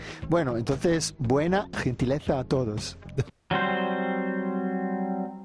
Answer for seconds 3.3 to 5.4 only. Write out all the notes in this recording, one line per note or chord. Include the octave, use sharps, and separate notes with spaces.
F#3 G3 C4 C5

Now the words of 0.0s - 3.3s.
Bueno, entonces, buena gentileza a todos.